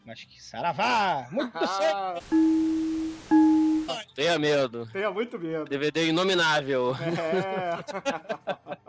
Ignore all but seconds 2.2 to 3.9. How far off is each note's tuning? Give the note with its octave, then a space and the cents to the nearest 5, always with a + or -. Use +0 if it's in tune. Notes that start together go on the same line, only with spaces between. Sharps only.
D#4 +45
D#4 +10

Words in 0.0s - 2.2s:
Mas que saravá! Muito Ah.